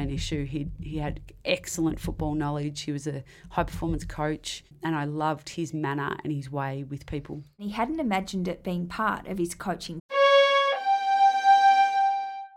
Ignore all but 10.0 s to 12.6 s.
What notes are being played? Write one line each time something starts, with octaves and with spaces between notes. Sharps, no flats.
C#5
G5